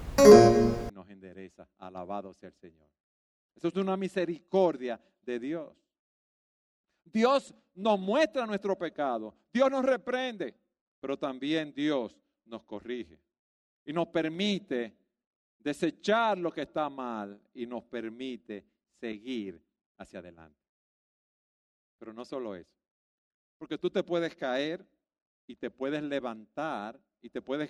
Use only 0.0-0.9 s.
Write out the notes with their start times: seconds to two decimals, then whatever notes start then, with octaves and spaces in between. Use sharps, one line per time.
0.18 C#4
0.25 G#3
0.32 A#2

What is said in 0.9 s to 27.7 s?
nos endereza. Alabado sea el Señor. Eso es una misericordia de Dios. Dios nos muestra nuestro pecado. Dios nos reprende. Pero también Dios nos corrige. Y nos permite desechar lo que está mal y nos permite seguir hacia adelante. Pero no solo eso, porque tú te puedes caer y te puedes levantar y te puedes